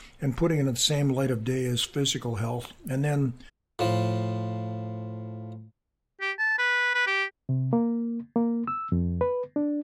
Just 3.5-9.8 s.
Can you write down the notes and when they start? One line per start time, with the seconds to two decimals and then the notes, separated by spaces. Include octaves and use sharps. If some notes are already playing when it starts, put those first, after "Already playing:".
3.79 A2 F3
6.21 G4
6.39 A5
6.58 B4
6.94 B4
7.06 G4
7.49 C3
7.73 A#3
8.36 A#3
8.67 E6
8.92 F2
9.21 B4
9.56 D4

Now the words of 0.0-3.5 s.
and putting it in the same light of day as physical health. And then,